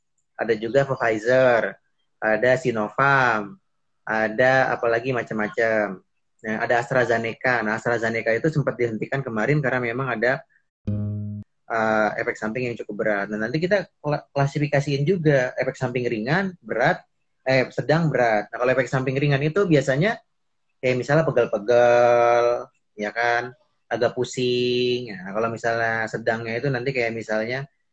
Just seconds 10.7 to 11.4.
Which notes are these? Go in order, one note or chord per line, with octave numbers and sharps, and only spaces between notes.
G#2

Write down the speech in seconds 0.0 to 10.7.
Ada juga Pfizer, ada Sinovac, ada apalagi macam-macam. Nah, ada AstraZeneca. Nah, AstraZeneca itu sempat dihentikan kemarin karena memang ada